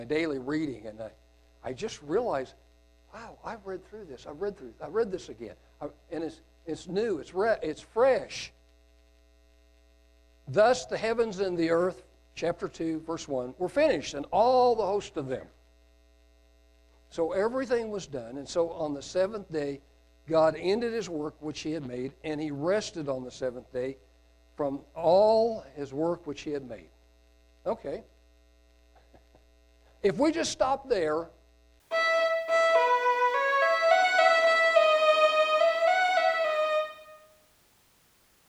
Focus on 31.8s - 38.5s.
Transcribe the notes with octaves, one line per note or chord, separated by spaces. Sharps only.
E5
E5
B4
C#5
E5
F#5
E5
E5
D#5
E5
F#5
E5
D#5